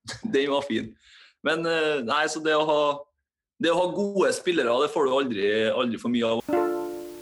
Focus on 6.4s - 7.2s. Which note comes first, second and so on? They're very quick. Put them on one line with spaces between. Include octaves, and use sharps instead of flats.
D4 F4 A4